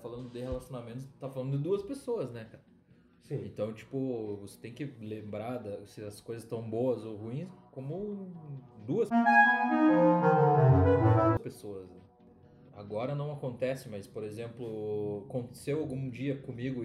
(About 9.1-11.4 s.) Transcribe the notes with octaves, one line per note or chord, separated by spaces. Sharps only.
A#3
G#5
B3
D#4
F3
D#3
D3
C3
F#2
B4
A2
E4